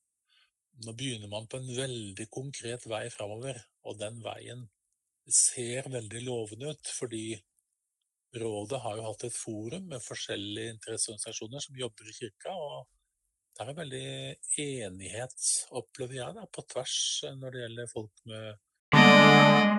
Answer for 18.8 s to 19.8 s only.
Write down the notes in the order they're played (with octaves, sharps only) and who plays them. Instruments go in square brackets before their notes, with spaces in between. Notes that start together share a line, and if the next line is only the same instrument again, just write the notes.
[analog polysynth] D3 [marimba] G3 A#3 B3 [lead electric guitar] G#3 [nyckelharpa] D5 D#5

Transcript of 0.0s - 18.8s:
nå begynner man på en veldig konkret vei framover, og den veien ser veldig lovende ut, fordi rådet har jo hatt et forum med forskjellige interesseorganisasjoner som jobber i kirka, og det er veldig enighet, opplever jeg, da, på tvers når det gjelder folk med